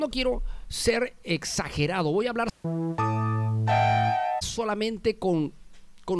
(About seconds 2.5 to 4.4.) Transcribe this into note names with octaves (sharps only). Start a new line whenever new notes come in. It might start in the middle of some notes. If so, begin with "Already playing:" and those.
E3
A2 A5 D6 D#6
D#5 E5 F#5 G5 A5